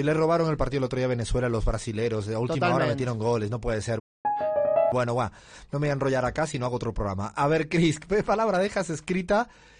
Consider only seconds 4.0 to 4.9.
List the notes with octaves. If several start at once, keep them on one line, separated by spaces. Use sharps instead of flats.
G#5
D#5
D5
D#5
E5